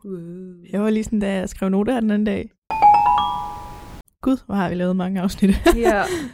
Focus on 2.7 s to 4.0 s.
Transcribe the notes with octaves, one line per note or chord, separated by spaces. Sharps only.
A5
G#5
A#5
B5
D6